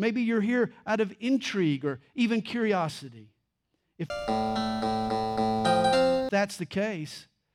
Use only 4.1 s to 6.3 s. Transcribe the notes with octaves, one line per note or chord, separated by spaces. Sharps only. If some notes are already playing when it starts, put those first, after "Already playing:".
Already playing: D5 F5
A2
A3
A2
A2
A2
F3 D#5 G5
G5
C4 F5 A5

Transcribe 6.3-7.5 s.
that's the case,